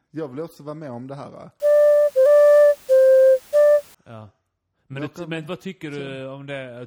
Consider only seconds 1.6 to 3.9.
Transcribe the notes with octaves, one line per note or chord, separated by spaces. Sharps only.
D5
C5
D5
C5
D5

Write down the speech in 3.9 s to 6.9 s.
Ja. Men, kan- men vad tycker du om det?